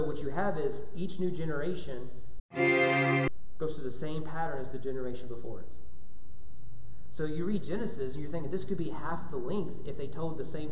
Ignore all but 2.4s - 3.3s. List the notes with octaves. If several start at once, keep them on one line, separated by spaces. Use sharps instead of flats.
C#3 F4 G4 C5